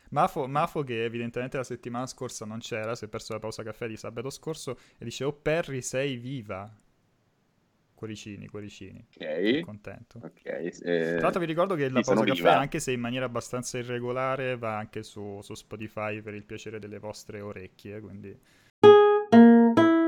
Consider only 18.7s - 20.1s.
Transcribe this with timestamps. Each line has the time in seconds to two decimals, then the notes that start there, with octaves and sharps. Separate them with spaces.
18.83 G#4
19.32 A#3
19.77 E4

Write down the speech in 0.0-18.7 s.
Mafo, Mafo, che evidentemente la settimana scorsa non c'era, si è perso la pausa caffè di sabato scorso, e dice, oh Perry, sei viva. Cuoricini, cuoricini. Ok. Contento. Ok. Eh... Tra l'altro vi ricordo che la pausa caffè, viva. anche se in maniera abbastanza irregolare, va anche su, su Spotify per il piacere delle vostre orecchie, quindi...